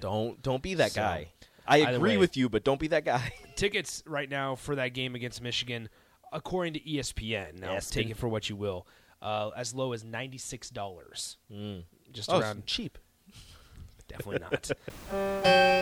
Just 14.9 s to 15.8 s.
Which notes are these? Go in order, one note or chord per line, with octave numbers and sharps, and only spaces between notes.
G3
F#3 G5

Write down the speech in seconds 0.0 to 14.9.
Don't don't don't be that So, guy. I agree way. with you, but don't be that guy. tickets right now for that game against Michigan, according to ESPN, now Yes, take it for what you will, uh, as low as ninety six dollars. Just oh, around, cheap. Definitely not.